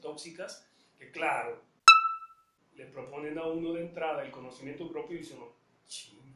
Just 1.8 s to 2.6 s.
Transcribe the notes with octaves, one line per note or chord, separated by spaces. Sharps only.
E6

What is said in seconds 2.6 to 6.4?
le proponen a uno de entrada el conocimiento propio y dice uno, ching,